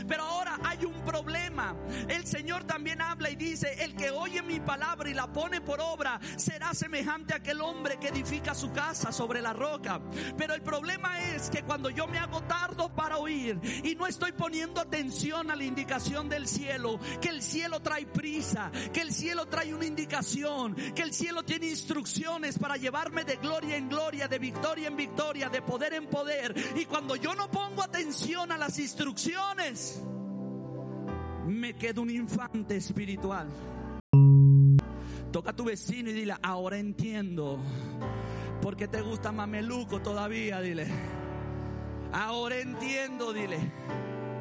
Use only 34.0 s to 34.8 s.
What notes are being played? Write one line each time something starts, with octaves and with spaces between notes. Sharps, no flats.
C#3